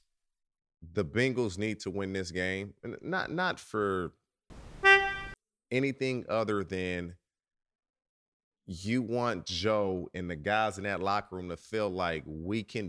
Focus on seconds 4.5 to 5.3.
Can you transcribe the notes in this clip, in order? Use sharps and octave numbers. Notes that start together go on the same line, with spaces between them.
G4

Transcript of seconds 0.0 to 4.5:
the Bengals need to win this game, and not not for